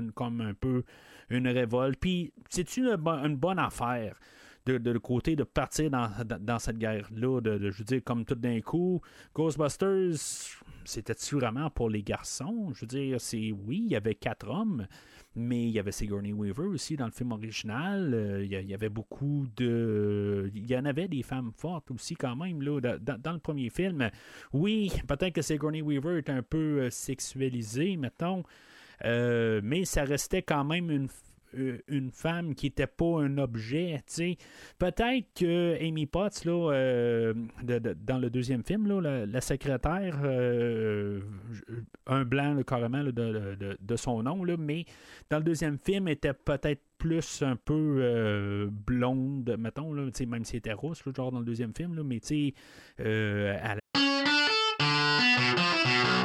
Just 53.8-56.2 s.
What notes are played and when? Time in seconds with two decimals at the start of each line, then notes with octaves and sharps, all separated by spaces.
53.95 C#4
54.26 D4
54.47 A4
54.80 D3
55.19 B3
55.38 B2
55.57 F3
55.72 E4
55.85 B2
56.04 B1